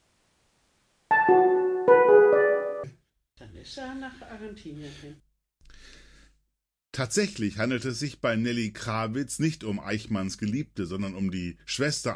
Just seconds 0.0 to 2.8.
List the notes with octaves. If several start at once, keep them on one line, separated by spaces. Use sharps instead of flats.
A5
F#4
B4
G#4
D5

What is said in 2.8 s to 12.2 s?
Ja. Dann ist er nach Argentinien hin. Tatsächlich handelt es sich bei Nelly Krawitz nicht um Eichmanns Geliebte, sondern um die Schwester